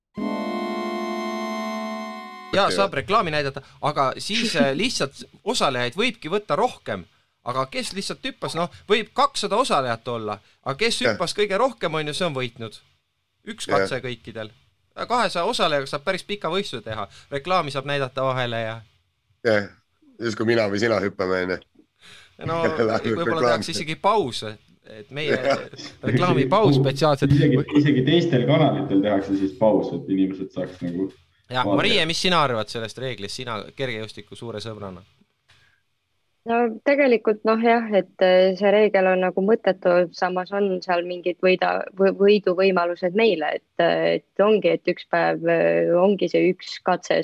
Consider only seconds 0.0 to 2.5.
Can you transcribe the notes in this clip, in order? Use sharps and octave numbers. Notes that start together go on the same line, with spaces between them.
G#3 A3 B3 D4 F4 F#4 C6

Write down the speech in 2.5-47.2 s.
ja saab reklaami näidata, aga siis äh, lihtsalt osalejaid võibki võtta rohkem aga kes lihtsalt hüppas, noh, võib kakssada osalejat olla, aga kes hüppas kõige rohkem, on ju, see on võitnud üks katse yeah. kõikidel. kahesaja osalejaga saab päris pika võistluse teha, reklaami saab näidata vahele ja. jah yeah., justkui mina või sina hüppame, onju. no võib-olla tehakse isegi paus, et meie reklaamipaus spetsiaalselt. isegi, isegi teistel kanalitel tehakse siis paus, et inimesed saaks nagu. ja Marie, mis sina arvad sellest reeglist, sina kergejõustiku suure sõbrana? No tegelikult noh, jah, et äh, see reegel on nagu mõttetu, samas on seal mingid võida, võiduvõimalused meile, et, äh, et ongi, et üks päev äh, ongi see üks katse